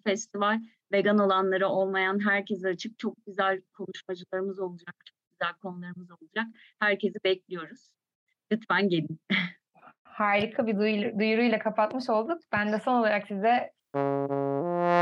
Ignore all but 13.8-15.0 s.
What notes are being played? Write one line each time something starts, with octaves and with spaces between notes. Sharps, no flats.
C#3
C#3
F3